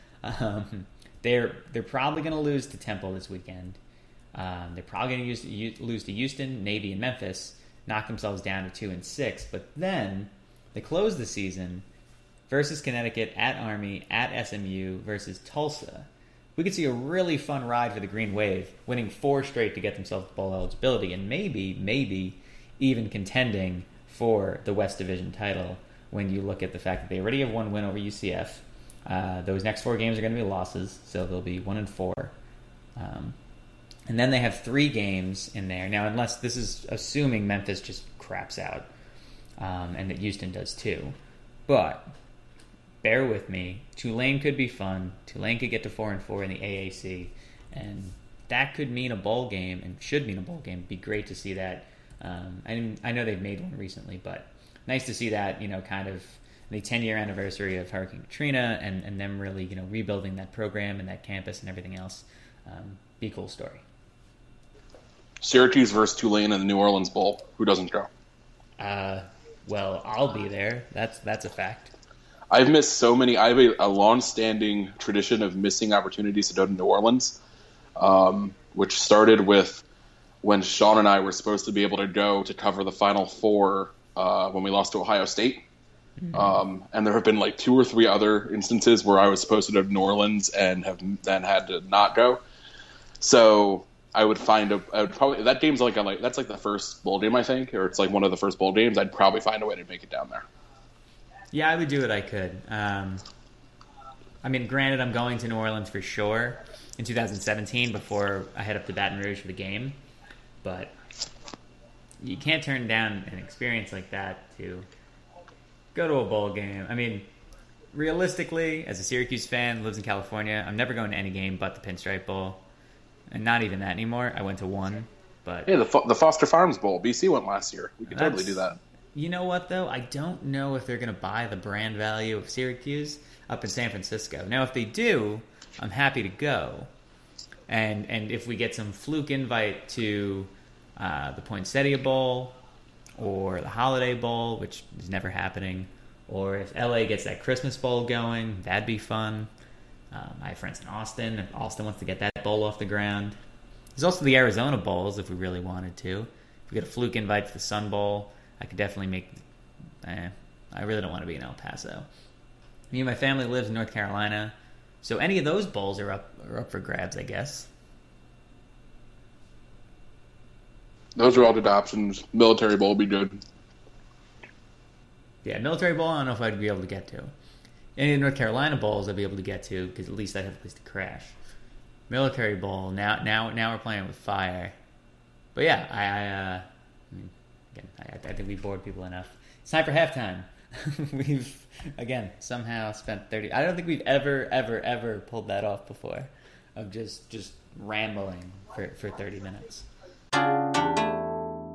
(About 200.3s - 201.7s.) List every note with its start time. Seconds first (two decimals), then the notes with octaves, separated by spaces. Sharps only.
200.33 C#3 D4 F4 F#4 G#4 D5
200.74 E2 D4 G4 F#5
200.97 A3 E4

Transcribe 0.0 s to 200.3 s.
Um, they're they're probably going to lose to Temple this weekend. Um, they're probably going to lose to Houston, Navy, and Memphis, knock themselves down to two and six. But then they close the season versus Connecticut at Army at SMU versus Tulsa. We could see a really fun ride for the Green Wave, winning four straight to get themselves bowl eligibility, and maybe, maybe even contending for the West Division title. When you look at the fact that they already have one win over UCF, uh, those next four games are going to be losses, so they'll be one and four. Um, and then they have three games in there. Now, unless this is assuming Memphis just craps out um, and that Houston does too. But bear with me. Tulane could be fun. Tulane could get to 4 and 4 in the AAC. And that could mean a bowl game and should mean a bowl game. It'd be great to see that. Um, I, I know they've made one recently, but nice to see that, you know, kind of the 10 year anniversary of Hurricane Katrina and, and them really, you know, rebuilding that program and that campus and everything else. Um, be a cool story. Syracuse versus Tulane in the New Orleans Bowl. Who doesn't go? Uh, well, I'll be there. That's that's a fact. I've missed so many. I have a, a long-standing tradition of missing opportunities to go to New Orleans, um, which started with when Sean and I were supposed to be able to go to cover the Final Four uh, when we lost to Ohio State. Mm-hmm. Um, and there have been like two or three other instances where I was supposed to go to New Orleans and have then had to not go. So I would find a. I would probably that game's like a, like that's like the first bowl game I think, or it's like one of the first bowl games. I'd probably find a way to make it down there. Yeah, I would do what I could. Um, I mean, granted, I'm going to New Orleans for sure in 2017 before I head up to Baton Rouge for the game, but you can't turn down an experience like that to go to a bowl game. I mean, realistically, as a Syracuse fan, lives in California, I'm never going to any game but the Pinstripe Bowl and not even that anymore. I went to one, but yeah, the the Foster Farms Bowl. BC went last year. We could totally do that. You know what though? I don't know if they're going to buy the brand value of Syracuse up in San Francisco. Now, if they do, I'm happy to go. And and if we get some fluke invite to uh, the Poinsettia Bowl or the Holiday Bowl, which is never happening, or if LA gets that Christmas Bowl going, that'd be fun. Um, I have friends in Austin. Austin wants to get that bowl off the ground. There's also the Arizona Bowls if we really wanted to. If we get a fluke invite to the Sun Bowl, I could definitely make. Eh, I really don't want to be in El Paso. Me and my family lives in North Carolina, so any of those bowls are up are up for grabs, I guess. Those are all good options. Military Bowl would be good. Yeah, Military Bowl. I don't know if I'd be able to get to any North Carolina bowls I'd be able to get to because at least I'd have a place to crash. Military bowl now now now we're playing with fire, but yeah I, I, uh, I mean, again I, I think we bored people enough. It's time for halftime. we've again somehow spent thirty. I don't think we've ever ever ever pulled that off before, of just just rambling for for thirty minutes.